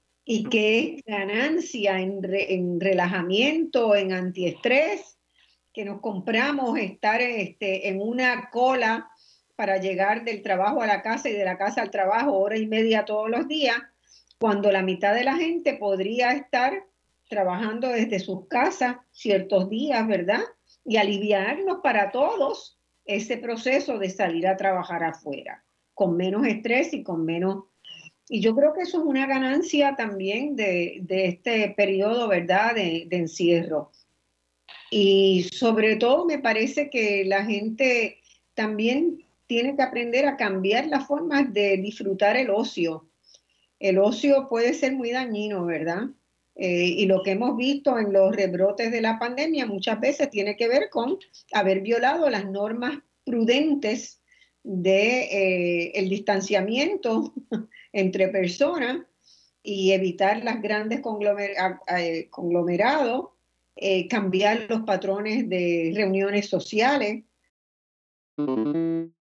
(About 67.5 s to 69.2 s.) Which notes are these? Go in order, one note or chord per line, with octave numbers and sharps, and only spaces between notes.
D3
C3
A2
D3
E3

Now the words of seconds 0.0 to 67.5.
y que es ganancia en, en relajamiento, en antiestrés, que nos compramos estar este, en una cola para llegar del trabajo a la casa y de la casa al trabajo hora y media todos los días, cuando la mitad de la gente podría estar trabajando desde sus casas ciertos días, ¿verdad? Y aliviarnos para todos ese proceso de salir a trabajar afuera, con menos estrés y con menos... Y yo creo que eso es una ganancia también de, este periodo, ¿verdad?, de, de encierro. Y sobre todo me parece que la gente también tiene que aprender a cambiar las formas de disfrutar el ocio. El ocio puede ser muy dañino, ¿verdad? Eh, y lo que hemos visto en los rebrotes de la pandemia muchas veces tiene que ver con haber violado las normas prudentes de eh, el distanciamiento entre personas y evitar las grandes eh, conglomerados, cambiar los patrones de reuniones sociales,